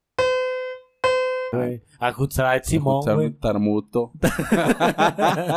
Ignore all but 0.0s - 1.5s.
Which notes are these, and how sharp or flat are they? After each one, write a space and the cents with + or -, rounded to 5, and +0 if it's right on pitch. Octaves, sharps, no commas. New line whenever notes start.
C5 -45
C5 -40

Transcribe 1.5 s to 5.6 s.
güey. A Hutsarat Simón. Tarmuto.